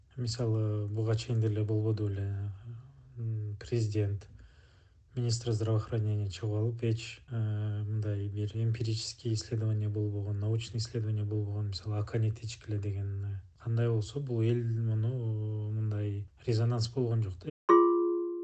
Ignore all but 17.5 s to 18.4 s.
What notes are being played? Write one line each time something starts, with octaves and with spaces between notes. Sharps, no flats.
F4 G#4 C6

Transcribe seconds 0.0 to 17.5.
Мисалы буга чейин деле болбоду беле президент министр здравоохранения чыгып алып эч э, мындай бир эмпирический исследование болбогон научный исследование болбогон мисалы аканетичкиле деген кандай болсо бул эл муну мындай резонанс болгон жок да.